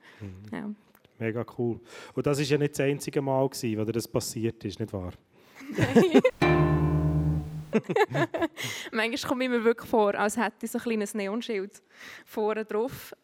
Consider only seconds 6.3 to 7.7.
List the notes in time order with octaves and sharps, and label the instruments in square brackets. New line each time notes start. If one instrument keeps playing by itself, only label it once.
[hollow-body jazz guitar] D#2 D3 F4 G5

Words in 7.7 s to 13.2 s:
Manchmal komme ich mir wirklich vor, als hätte ich so ein kleines Neonschild vorne drauf.